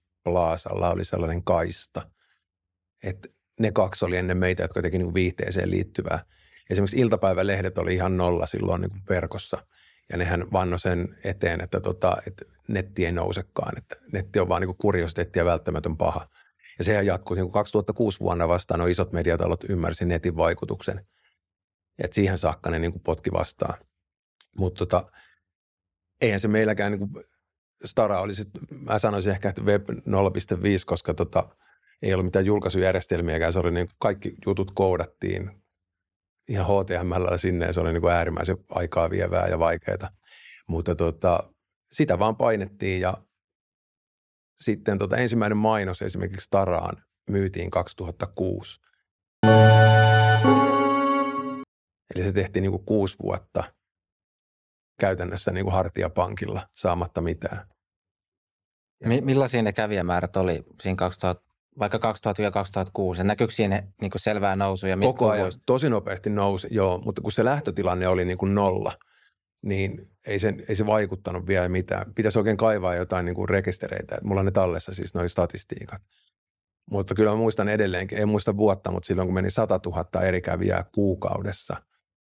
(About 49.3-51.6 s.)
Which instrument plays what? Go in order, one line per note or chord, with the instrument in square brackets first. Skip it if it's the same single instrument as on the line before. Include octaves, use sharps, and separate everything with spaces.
[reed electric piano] A2 C#5 [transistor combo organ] A4 F#5
[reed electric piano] C4 G#4 [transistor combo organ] C#4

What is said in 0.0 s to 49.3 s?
Plaasalla, oli sellainen kaista. Et ne kaksi oli ennen meitä, jotka teki niin viihteeseen liittyvää. Esimerkiksi iltapäivälehdet oli ihan nolla silloin niin verkossa. Ja nehän vanno sen eteen, että, tota, että netti ei nousekaan. Että netti on vaan niin kuriositeetti ja välttämätön paha. Ja sehän jatkuu niin 2006 vuonna vastaan, no isot mediatalot ymmärsi netin vaikutuksen. Että siihen saakka ne niin potki vastaan. Mutta tota, eihän se meilläkään niin kuin Stara olisi, mä sanoisin ehkä, että Web 0.5, koska tota, ei ollut mitään julkaisujärjestelmiäkään, se oli niin kuin kaikki jutut koodattiin ihan HTML sinne ja se oli niin kuin äärimmäisen aikaa vievää ja vaikeaa. Mutta tota, sitä vaan painettiin ja sitten tota, ensimmäinen mainos esimerkiksi Staraan myytiin 2006.